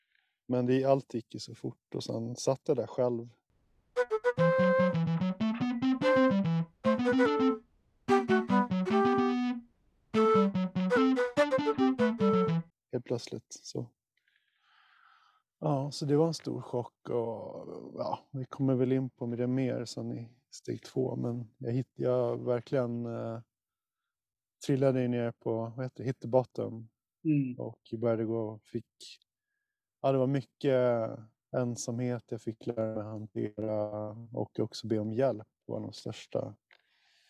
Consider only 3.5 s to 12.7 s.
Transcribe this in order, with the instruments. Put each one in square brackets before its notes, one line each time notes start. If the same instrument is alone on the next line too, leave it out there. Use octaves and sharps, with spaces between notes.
[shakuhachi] B4
A4
B4
[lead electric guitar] E3 [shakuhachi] C5
[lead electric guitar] F#3
F#3
E3
E3
F#3
A3
B3
C4
[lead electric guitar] D4 [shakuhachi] C5
[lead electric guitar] C4
G3
E3
[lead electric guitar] A3 [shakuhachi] C5
[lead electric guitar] B3
[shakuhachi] B4
[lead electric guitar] C4
[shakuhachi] B4
[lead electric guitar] D4 [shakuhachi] A4
[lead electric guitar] C4
[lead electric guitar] B3 [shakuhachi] G4
[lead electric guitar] A3 [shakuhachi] F#4
[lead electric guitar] G3 [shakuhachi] B3
[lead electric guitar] F#3
[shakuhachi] F#4
[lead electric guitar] A3 [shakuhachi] G4
[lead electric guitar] B3
B3
[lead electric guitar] A3 [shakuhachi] A4
[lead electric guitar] G3
F#3
F#3
[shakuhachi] B4
[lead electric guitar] C4 [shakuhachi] A4
[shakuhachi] B4
[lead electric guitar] D4 [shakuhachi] D5
[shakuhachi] C5
[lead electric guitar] D4
[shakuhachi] A4
[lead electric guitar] C4 [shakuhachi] G4
[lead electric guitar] A3 [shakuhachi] B4
[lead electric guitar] G3 [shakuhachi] A4
[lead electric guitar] F#3
E3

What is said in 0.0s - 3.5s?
men det, allt gick ju så fort och sen satt jag där själv